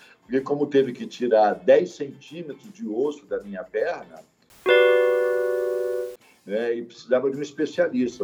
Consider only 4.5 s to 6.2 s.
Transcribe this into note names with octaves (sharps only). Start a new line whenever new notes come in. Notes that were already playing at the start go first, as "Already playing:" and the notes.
F#4 G4 B4 D5